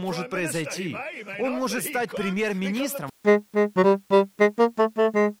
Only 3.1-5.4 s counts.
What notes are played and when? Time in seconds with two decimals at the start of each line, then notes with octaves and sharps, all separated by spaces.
3.26 G#3
3.55 G#3
3.77 F#3
3.84 G3
4.12 G3
4.40 G#3
4.59 A#3
4.79 A3
4.98 A3
5.15 G#3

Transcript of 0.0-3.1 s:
может произойти. Он может стать премьер-министром,